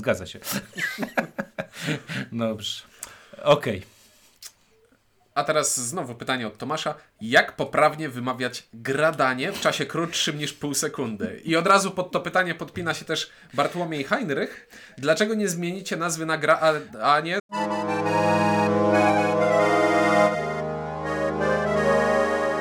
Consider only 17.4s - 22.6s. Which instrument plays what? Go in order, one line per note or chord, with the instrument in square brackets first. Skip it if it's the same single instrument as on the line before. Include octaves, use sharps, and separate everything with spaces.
[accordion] G#2 E3 G#3 A5 B5
A5 B5
G5 A5
G#5 A#5
F#5 G#5
G5
F#5 G#5
F5
E5
D#5 F5
D#2 D#3 G#3
C#5 D#5
C5 D5
E5
C#5 D#5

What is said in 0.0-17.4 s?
Zgadza się. Dobrze. Okej. A teraz znowu pytanie od Tomasza. Jak poprawnie wymawiać gradanie w czasie krótszym niż pół sekundy? I od razu pod to pytanie podpina się też Bartłomiej Heinrich. Dlaczego nie zmienicie nazwy na Graanie,